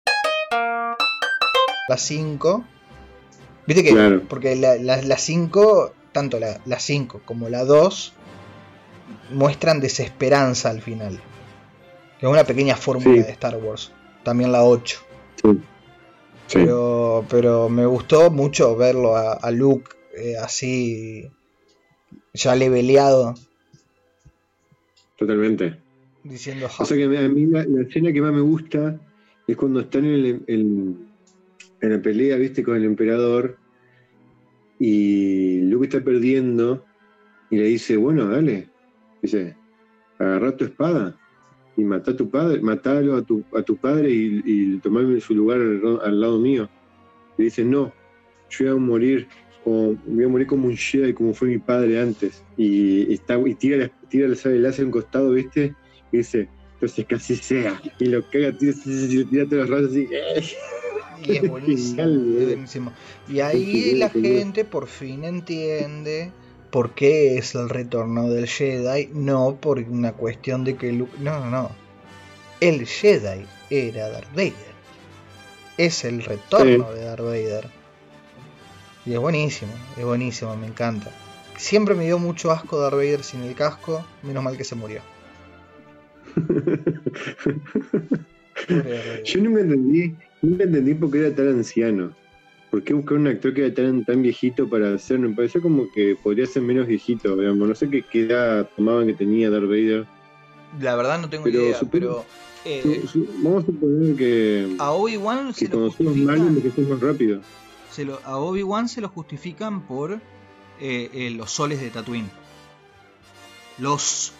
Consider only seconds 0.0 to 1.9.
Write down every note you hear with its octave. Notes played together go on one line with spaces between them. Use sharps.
G#5
D#5
A#3
E6
G6
E6
C5
G5